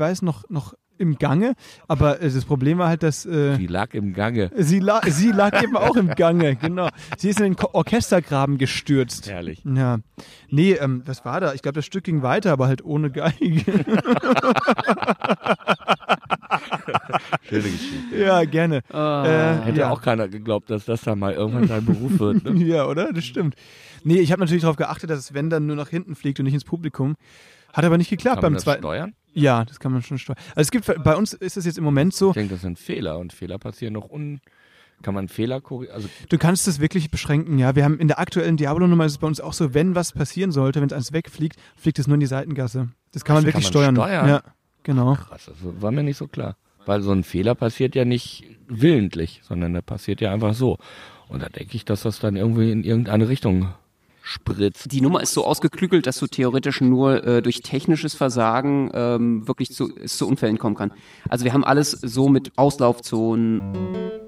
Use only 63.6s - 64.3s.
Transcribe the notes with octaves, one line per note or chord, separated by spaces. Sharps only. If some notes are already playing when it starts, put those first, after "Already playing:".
Already playing: G2
F#3
A3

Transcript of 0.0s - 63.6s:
weiß, noch, noch im Gange, aber äh, das Problem war halt, dass äh, Die lag im Gange. sie, la sie lag eben auch im Gange, genau. Sie ist in den Ko Orchestergraben gestürzt. Herrlich. Ja. Nee, ähm, was war da? Ich glaube, das Stück ging weiter, aber halt ohne Geige. Schöne Geschichte. ja, gerne. äh, Hätte ja. auch keiner geglaubt, dass das dann mal irgendwann sein Beruf wird. Ne? Ja, oder? Das stimmt. Nee, ich habe natürlich darauf geachtet, dass es, wenn dann nur nach hinten fliegt und nicht ins Publikum. Hat aber nicht geklappt Kann beim man das zweiten. steuern? Ja, das kann man schon steuern. Also es gibt bei uns ist es jetzt im Moment so, Ich denke, das sind Fehler und Fehler passieren noch un. Kann man Fehler korrigieren? Also du kannst es wirklich beschränken, ja. Wir haben in der aktuellen Diablo-Nummer ist es bei uns auch so, wenn was passieren sollte, wenn es eins wegfliegt, fliegt es nur in die Seitengasse. Das kann man Das wirklich kann man steuern. steuern? Ja, genau. krass, das war mir nicht so klar. Weil so ein Fehler passiert ja nicht willentlich, sondern der passiert ja einfach so. Und da denke ich, dass das dann irgendwie in irgendeine Richtung spritzt. Die Nummer ist so ausgeklügelt, dass du theoretisch nur äh, durch technisches Versagen ähm, wirklich zu, zu Unfällen kommen kann. Also wir haben alles so mit Auslaufzonen